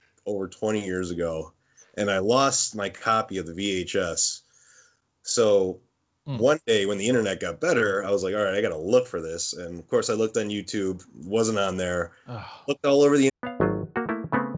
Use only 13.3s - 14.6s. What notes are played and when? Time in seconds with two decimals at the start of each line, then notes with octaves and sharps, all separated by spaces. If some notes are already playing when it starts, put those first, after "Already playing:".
13.43 B3 C#5 F5
13.60 G#1 F#3 A3 F4
13.96 A#3 F#4
14.09 A3 A#3 E4
14.32 C#3 A3 B3 C4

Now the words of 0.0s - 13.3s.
over 20 years ago, and I lost my copy of the VHS. So Hmm. one day when the internet got better, I was like, all right, I got to look for this. And of course, I looked on YouTube, wasn't on there Oh, looked all over the